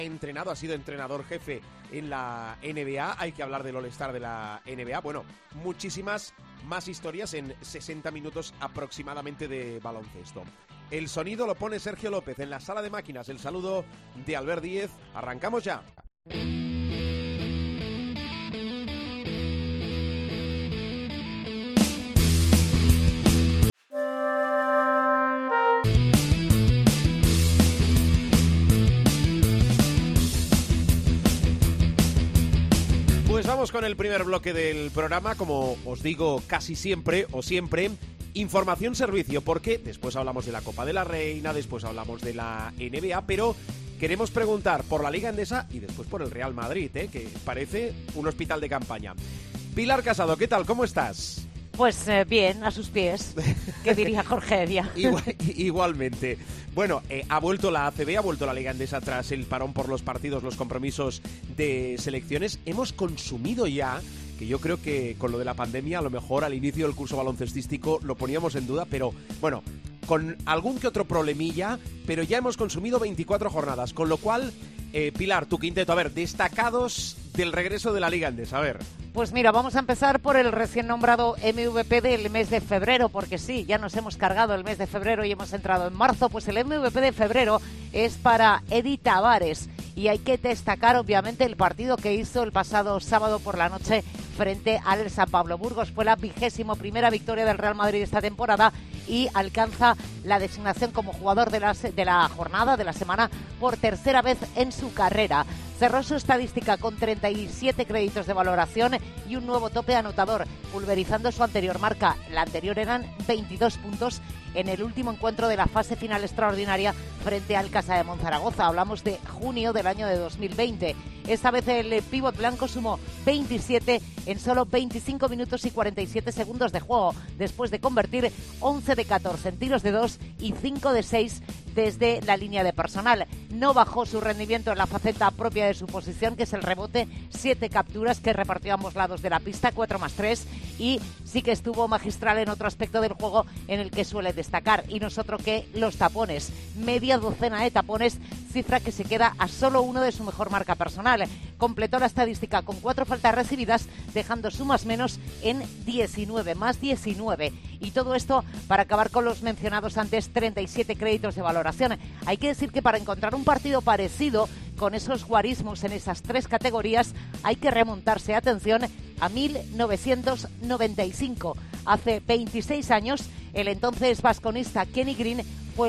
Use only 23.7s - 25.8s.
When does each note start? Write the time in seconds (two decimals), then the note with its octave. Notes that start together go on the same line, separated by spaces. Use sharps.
23.93 C4 D5
25.51 A#4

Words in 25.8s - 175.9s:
Con el primer bloque del programa, como os digo casi siempre o siempre, información servicio, porque después hablamos de la Copa de la Reina, después hablamos de la NBA, pero queremos preguntar por la Liga Endesa y después por el Real Madrid, ¿eh? que parece un hospital de campaña. Pilar Casado, ¿qué tal? ¿Cómo estás? Pues eh, bien, a sus pies, que diría Jorge. Igual- igualmente. Bueno, eh, ha vuelto la ACB, ha vuelto la Liga Endesa tras el parón por los partidos, los compromisos de selecciones. Hemos consumido ya, que yo creo que con lo de la pandemia, a lo mejor al inicio del curso baloncestístico lo poníamos en duda, pero bueno, con algún que otro problemilla, pero ya hemos consumido 24 jornadas, con lo cual, eh, Pilar, tu quinteto, a ver, destacados del regreso de la Liga Endesa, a ver. Pues mira, vamos a empezar por el recién nombrado MVP del mes de febrero, porque sí, ya nos hemos cargado el mes de febrero y hemos entrado en marzo, pues el MVP de febrero es para Edith Tavares. Y hay que destacar, obviamente, el partido que hizo el pasado sábado por la noche frente al San Pablo Burgos. Fue la vigésimo primera victoria del Real Madrid esta temporada y alcanza la designación como jugador de la, de la jornada, de la semana, por tercera vez en su carrera. Cerró su estadística con 37 créditos de valoración y un nuevo tope anotador, pulverizando su anterior marca. La anterior eran 22 puntos en el último encuentro de la fase final extraordinaria frente al Casa de Monzaragoza. Hablamos de junio del año de 2020. Esta vez el pívot blanco sumó 27 en solo 25 minutos y 47 segundos de juego, después de convertir 11 de 14 en tiros de 2 y 5 de 6 desde la línea de personal. No bajó su rendimiento en la faceta propia de su posición, que es el rebote, siete capturas que repartió a ambos lados de la pista, 4 más 3, y sí que estuvo magistral en otro aspecto del juego en el que suele destacar, y nosotros que los tapones, media docena de tapones, cifra que se queda a solo uno de su mejor marca personal. Completó la estadística con cuatro faltas recibidas, dejando sumas menos en 19, más 19. Y todo esto para acabar con los mencionados antes 37 créditos de valoración. Hay que decir que para encontrar un partido parecido con esos guarismos en esas tres categorías hay que remontarse, atención, a 1995. Hace 26 años, el entonces vasconista Kenny Green fue